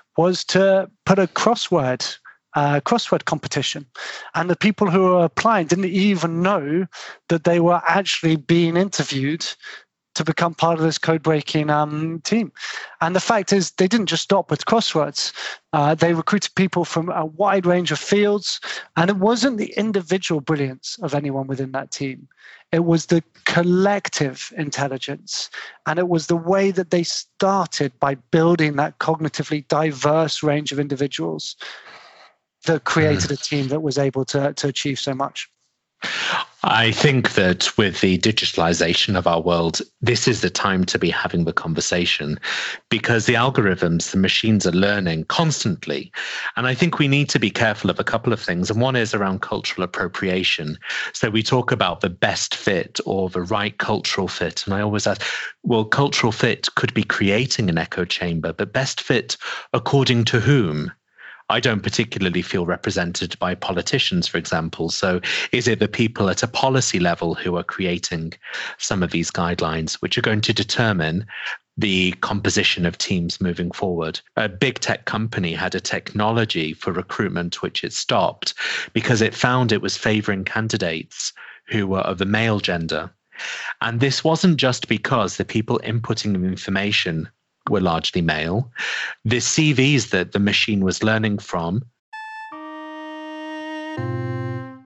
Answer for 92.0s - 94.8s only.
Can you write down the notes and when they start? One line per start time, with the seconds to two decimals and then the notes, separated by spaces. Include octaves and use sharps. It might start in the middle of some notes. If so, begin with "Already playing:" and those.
92.13 A5
92.52 D#4 D6
93.97 G#2 B2 C4 F4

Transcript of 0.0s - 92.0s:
was to put a crossword uh, crossword competition. And the people who were applying didn't even know that they were actually being interviewed to become part of this code breaking um, team. And the fact is, they didn't just stop with crosswords. Uh, they recruited people from a wide range of fields. And it wasn't the individual brilliance of anyone within that team, it was the collective intelligence. And it was the way that they started by building that cognitively diverse range of individuals that created hmm. a team that was able to, to achieve so much. I think that with the digitalization of our world, this is the time to be having the conversation because the algorithms, the machines are learning constantly. And I think we need to be careful of a couple of things. And one is around cultural appropriation. So we talk about the best fit or the right cultural fit. And I always ask, well, cultural fit could be creating an echo chamber, but best fit according to whom? I don't particularly feel represented by politicians, for example. So, is it the people at a policy level who are creating some of these guidelines, which are going to determine the composition of teams moving forward? A big tech company had a technology for recruitment which it stopped because it found it was favoring candidates who were of the male gender. And this wasn't just because the people inputting the information were largely male. The CVs that the machine was learning from